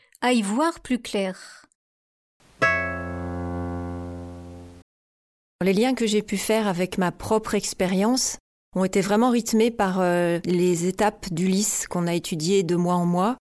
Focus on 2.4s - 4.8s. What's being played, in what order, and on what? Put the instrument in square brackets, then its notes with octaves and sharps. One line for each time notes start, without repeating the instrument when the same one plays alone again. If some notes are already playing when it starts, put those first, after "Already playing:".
[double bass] F2 [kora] C#5 E5